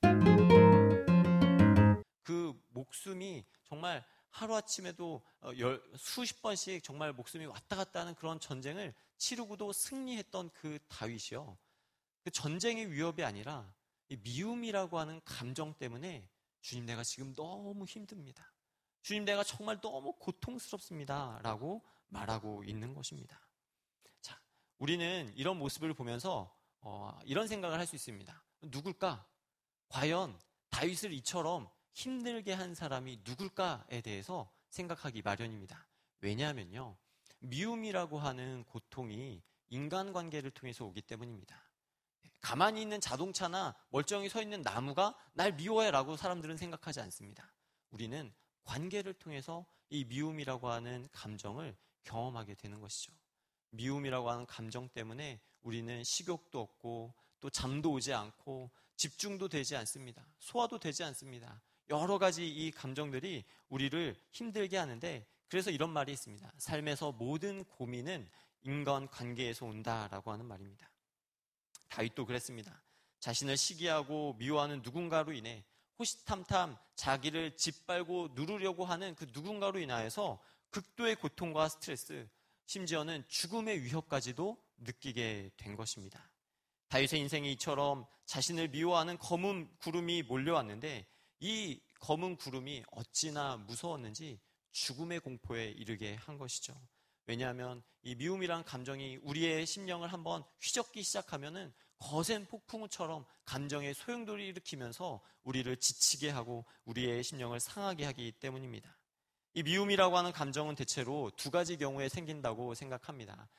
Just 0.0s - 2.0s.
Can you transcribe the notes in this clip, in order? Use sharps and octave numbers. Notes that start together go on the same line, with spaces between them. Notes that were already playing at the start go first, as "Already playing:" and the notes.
G#2 F4
F3
G#4
F3
G#2 A#4
C#4
C#4
F3
F3
C#4
G#2
G#2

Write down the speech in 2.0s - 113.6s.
그 목숨이 정말 하루아침에도 어, 수십 번씩 정말 목숨이 왔다 갔다 하는 그런 전쟁을 치르고도 승리했던 그 다윗이요. 그 전쟁의 위협이 아니라 미움이라고 하는 감정 때문에 주님 내가 지금 너무 힘듭니다. 주님 내가 정말 너무 고통스럽습니다. 라고 말하고 있는 것입니다. 자, 우리는 이런 모습을 보면서 어, 이런 생각을 할 수 있습니다. 누굴까? 과연 다윗을 이처럼 힘들게 한 사람이 누굴까에 대해서 생각하기 마련입니다. 왜냐하면요. 미움이라고 하는 고통이 인간관계를 통해서 오기 때문입니다. 가만히 있는 자동차나 멀쩡히 서 있는 나무가 날 미워해라고 사람들은 생각하지 않습니다. 우리는 관계를 통해서 이 미움이라고 하는 감정을 경험하게 되는 것이죠. 미움이라고 하는 감정 때문에 우리는 식욕도 없고 또 잠도 오지 않고 집중도 되지 않습니다. 소화도 되지 않습니다. 여러 가지 이 감정들이 우리를 힘들게 하는데 그래서 이런 말이 있습니다. 삶에서 모든 고민은 인간 관계에서 온다라고 하는 말입니다. 다윗도 그랬습니다. 자신을 시기하고 미워하는 누군가로 인해 호시탐탐 자기를 짓밟고 누르려고 하는 그 누군가로 인하여서 극도의 고통과 스트레스, 심지어는 죽음의 위협까지도 느끼게 된 것입니다. 다윗의 인생이 이처럼 자신을 미워하는 검은 구름이 몰려왔는데 이 검은 구름이 어찌나 무서웠는지 죽음의 공포에 이르게 한 것이죠. 왜냐하면 이 미움이란 감정이 우리의 심령을 한번 휘젓기 시작하면은 거센 폭풍우처럼 감정의 소용돌이를 일으키면서 우리를 지치게 하고 우리의 심령을 상하게 하기 때문입니다. 이 미움이라고 하는 감정은 대체로 두 가지 경우에 생긴다고 생각합니다.